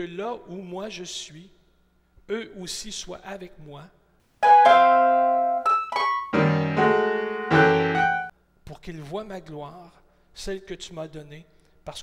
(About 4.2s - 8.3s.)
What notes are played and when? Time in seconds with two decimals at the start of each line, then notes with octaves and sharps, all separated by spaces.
4.43 B4 G#5
4.65 C4 C5 E5 F5
5.66 E6
5.92 B5 C#6
6.33 F#2 D#3 G3
6.77 G#3 A3 F#4
7.51 F#2 E3 G4 A4 G5 F#6
7.95 F#5 G5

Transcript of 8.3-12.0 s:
pour qu'ils voient ma gloire, celle que tu m'as donnée, parce